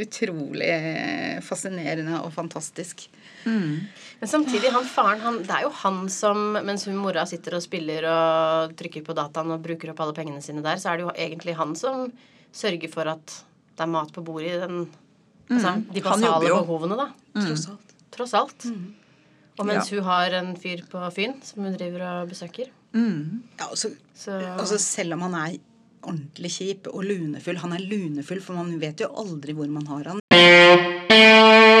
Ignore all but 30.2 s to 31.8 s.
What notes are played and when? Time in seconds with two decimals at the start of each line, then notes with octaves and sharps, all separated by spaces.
30.33 F3
31.10 A3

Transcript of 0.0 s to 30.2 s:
utrolig fascinerende og fantastisk. Men samtidig, han faren, han, det er jo han som Mens hun mora sitter og spiller og trykker på dataen og bruker opp alle pengene sine der, så er det jo egentlig han som sørger for at det er mat på bordet i den altså, De basale jo. behovene, da. Tross alt. Tross alt. Og mens Ja. hun har en fyr på Fyn som hun driver og besøker. Ja, og så Så Altså Selv om han er ordentlig kjip og lunefull Han er lunefull, for man vet jo aldri hvor man har han,